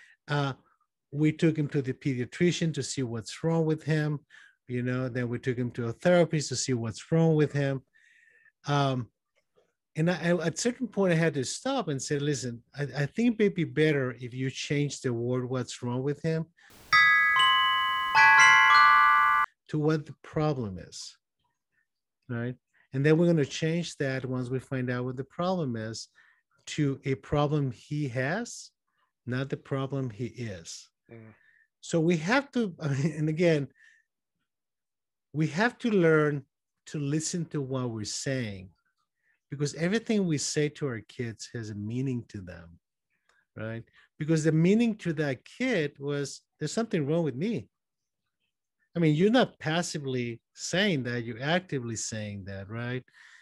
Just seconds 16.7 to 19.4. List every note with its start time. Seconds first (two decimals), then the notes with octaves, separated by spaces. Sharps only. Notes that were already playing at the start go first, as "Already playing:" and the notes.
16.93 D#6 E6 G#6 B6 C#7
17.36 C6 F#7
18.15 A5 C#6 F#6 G#6 B6 D7
18.37 C6 F6 B6 C7 E7 F#7
18.70 D6 F#6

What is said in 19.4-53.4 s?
to what the problem is, right? And then we're going to change that once we find out what the problem is to a problem he has, not the problem he is. Mm. So we have to, and again, we have to learn to listen to what we're saying because everything we say to our kids has a meaning to them, right? Because the meaning to that kid was there's something wrong with me. I mean, you're not passively saying that, you're actively saying that, right?